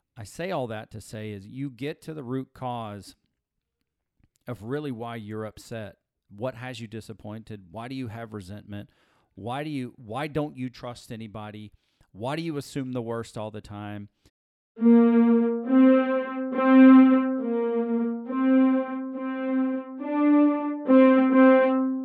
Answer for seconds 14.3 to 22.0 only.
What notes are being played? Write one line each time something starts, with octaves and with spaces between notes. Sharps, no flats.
A#3
C4
C4
A#3
C4
C4
D4
C4
C4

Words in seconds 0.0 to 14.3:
I say all that to say is you get to the root cause of really why you're upset. What has you disappointed? Why do you have resentment? Why do you why don't you trust anybody? Why do you assume the worst all the time?